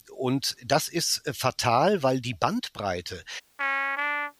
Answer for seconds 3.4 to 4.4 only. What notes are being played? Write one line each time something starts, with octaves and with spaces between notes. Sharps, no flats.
C#4
D4